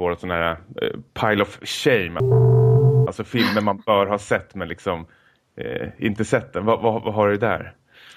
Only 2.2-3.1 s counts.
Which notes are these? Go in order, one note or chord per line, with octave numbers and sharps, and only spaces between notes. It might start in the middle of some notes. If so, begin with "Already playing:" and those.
Already playing: B2 G4
B2 A4
C3